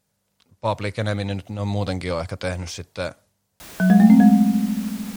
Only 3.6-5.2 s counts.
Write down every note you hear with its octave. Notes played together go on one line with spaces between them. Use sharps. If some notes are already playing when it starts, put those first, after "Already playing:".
F#3
G#3
A3
C4
G#3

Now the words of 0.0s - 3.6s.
Public Enemy nyt ne on muutenkin jo ehkä tehnyt sitten